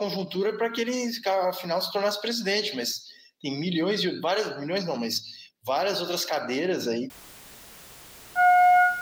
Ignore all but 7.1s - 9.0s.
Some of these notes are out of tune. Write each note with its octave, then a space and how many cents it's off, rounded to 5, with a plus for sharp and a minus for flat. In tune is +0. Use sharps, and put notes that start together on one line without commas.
F#5 -45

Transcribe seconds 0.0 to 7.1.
conjuntura para que ele, afinal, se tornasse presidente, mas tem milhões de. várias milhões não, mas várias outras cadeiras aí,